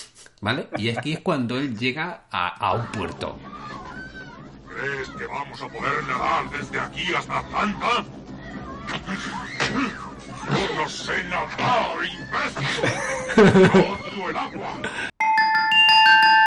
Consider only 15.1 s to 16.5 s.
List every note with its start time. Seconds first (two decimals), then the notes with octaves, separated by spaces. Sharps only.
15.20 A5 C7
15.38 A6
15.54 F6 A6
15.72 F7
15.89 A5 A6
16.06 G6
16.23 A5 A6